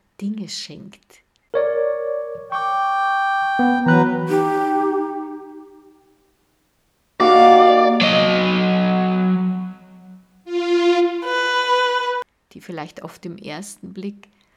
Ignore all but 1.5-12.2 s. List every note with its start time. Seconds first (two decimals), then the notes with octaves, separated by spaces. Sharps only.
1.54 A#4 C#5 D5
2.52 G5 C#6 D6
3.59 B3
3.86 E3 F#3 B4 A#5 F#6
4.29 D#4 G4
7.20 A#3 D#4 F#4 G4 D5 F5
8.01 F#3 D#5
10.45 F4
11.25 B4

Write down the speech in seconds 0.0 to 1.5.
Dinge schenkt,